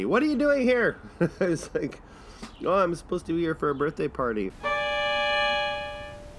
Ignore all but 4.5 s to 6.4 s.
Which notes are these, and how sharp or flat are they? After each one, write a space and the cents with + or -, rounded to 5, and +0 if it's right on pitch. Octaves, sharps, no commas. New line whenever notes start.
D5 +0 G#5 -5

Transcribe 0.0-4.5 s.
What are you doing here? I was like, oh, I'm supposed to be here for a birthday party.